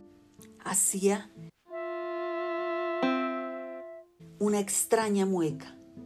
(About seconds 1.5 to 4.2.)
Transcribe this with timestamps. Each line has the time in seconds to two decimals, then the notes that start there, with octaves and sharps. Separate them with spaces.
1.71 F4 E5
3.02 C4